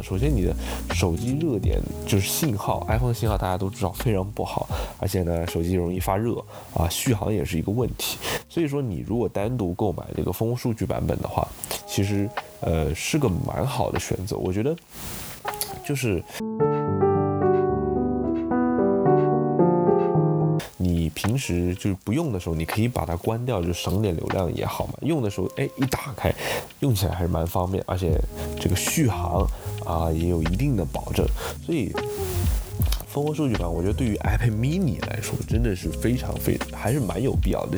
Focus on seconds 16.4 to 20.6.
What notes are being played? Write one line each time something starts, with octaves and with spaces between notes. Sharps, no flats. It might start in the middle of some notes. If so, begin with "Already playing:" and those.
Already playing: A3
D3 A4
G2
G4
D3
G3 F#4
D2
B3
E4
B3
G3
D3 F#4
A#3
F3
G#3 G4
D#3
D#3